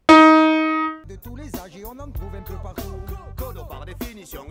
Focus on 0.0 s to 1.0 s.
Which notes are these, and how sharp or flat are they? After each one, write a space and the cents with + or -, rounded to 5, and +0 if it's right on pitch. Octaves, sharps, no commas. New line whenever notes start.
D#4 +20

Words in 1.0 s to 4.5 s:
de tous les âges et on en trouve un peu partout. Par définition